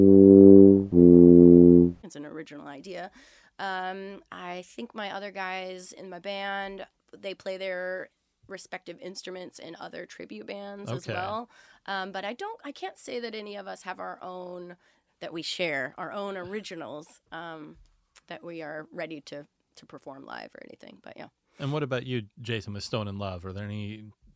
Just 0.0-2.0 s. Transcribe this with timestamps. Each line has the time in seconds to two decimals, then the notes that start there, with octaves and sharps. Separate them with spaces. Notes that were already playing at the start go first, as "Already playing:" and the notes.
Already playing: G2
0.93 F2